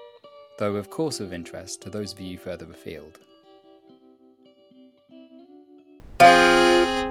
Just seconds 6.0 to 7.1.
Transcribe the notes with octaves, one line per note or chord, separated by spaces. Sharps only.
F3 C4 G#4 F5